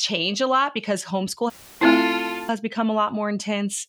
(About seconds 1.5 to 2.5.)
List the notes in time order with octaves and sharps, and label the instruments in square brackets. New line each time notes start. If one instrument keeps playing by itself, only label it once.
[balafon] A3 C4 E4 [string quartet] F4 A4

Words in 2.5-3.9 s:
has become a lot more intense